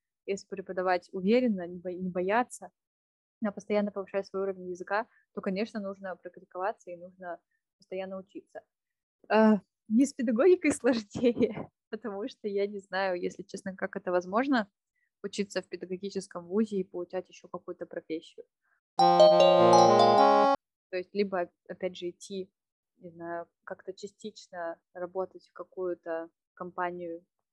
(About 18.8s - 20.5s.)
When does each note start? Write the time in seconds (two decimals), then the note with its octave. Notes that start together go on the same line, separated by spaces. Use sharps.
18.99 F3 G5
19.20 D#5
19.30 F3
19.40 C#5
19.59 A#2
19.73 G#5
19.78 G5
19.88 G#3
19.99 F5
20.18 C#4 G5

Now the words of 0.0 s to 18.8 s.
если преподавать уверенно, не, бо- не бояться, а постоянно повышать свой уровень языка, то, конечно, нужно практиковаться и нужно постоянно учиться. А, не с педагогикой сложнее, потому что я не знаю, если честно, как это возможно, учиться в педагогическом вузе и получать еще какую-то профессию.